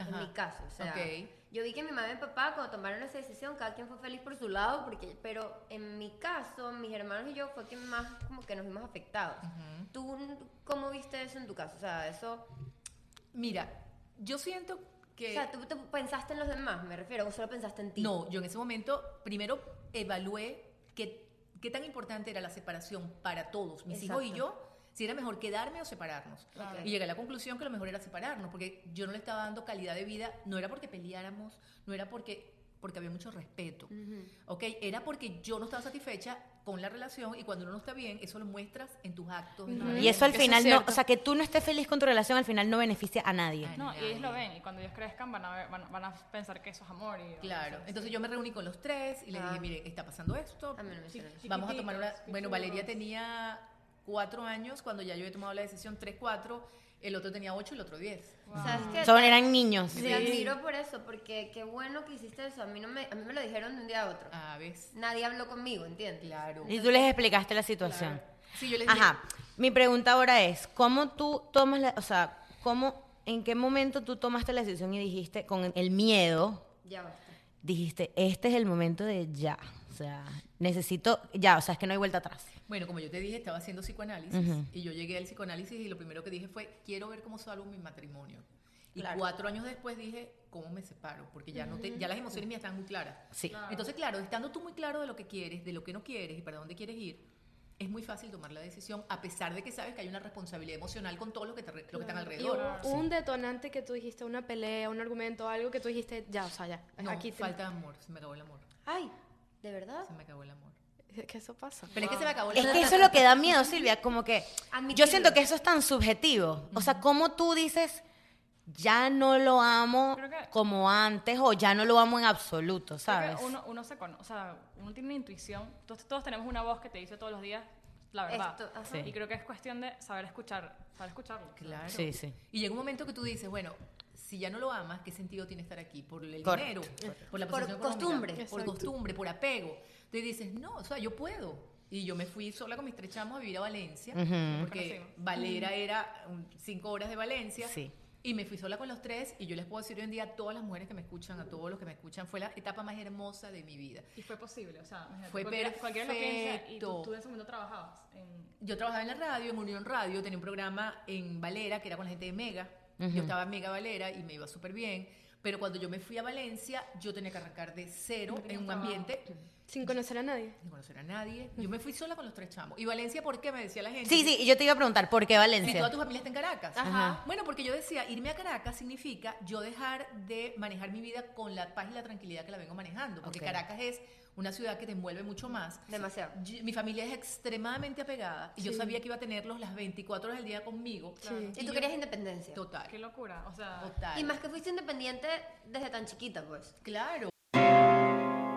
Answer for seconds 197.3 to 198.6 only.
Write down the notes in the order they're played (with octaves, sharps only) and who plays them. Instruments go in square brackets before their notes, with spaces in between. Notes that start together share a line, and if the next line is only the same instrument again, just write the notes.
[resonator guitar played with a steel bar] C3 G#3 C#4 F4 F5